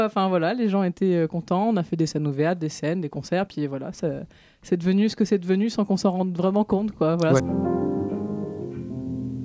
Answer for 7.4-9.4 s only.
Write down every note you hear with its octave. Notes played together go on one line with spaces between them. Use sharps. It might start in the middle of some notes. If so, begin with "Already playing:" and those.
Already playing: F1 F2 E4
G3
G3 F4
D3
G#2
G#3
D#3
G#3
C3 F4
E1
C3
E1